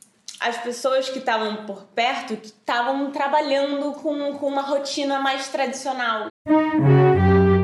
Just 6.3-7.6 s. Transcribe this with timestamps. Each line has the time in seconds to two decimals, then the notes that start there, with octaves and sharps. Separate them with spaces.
6.48 D#4
6.81 C#3 F#4
7.18 F#2 G4